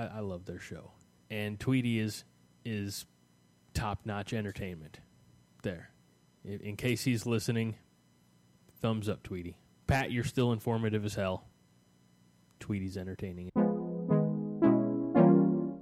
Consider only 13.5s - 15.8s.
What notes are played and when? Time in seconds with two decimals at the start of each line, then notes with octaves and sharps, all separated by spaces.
13.56 F3 G#3 B3
14.08 D#3 G#3 B3
14.62 B2 G#3 C#4 E4
15.14 E3 G3 A#3 C#4 F4